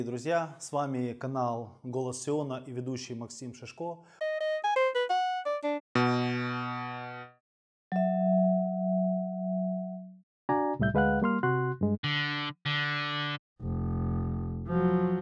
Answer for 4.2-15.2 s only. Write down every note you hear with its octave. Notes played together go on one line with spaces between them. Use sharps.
D#5
D#5
G#5
C5
B4
F#5
D5
D4
B2
F#3 E5
D4 F#4 D5 G#5 A#5
C2 A2 G3 E5 G6
D2 G#3 B4 F5 F#5 F#6
G3 A#3 C6 F6
C3 F#4 C6 F#6
G2 G#3
D3
D3
F1
F3 F#3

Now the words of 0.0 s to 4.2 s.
друзья! С вами канал Голос Сиона и ведущий Максим Шишко.